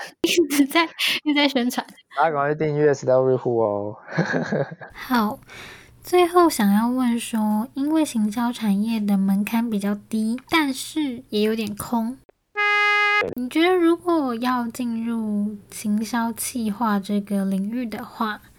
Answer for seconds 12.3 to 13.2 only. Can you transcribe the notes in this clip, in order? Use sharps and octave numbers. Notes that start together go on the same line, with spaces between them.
G#4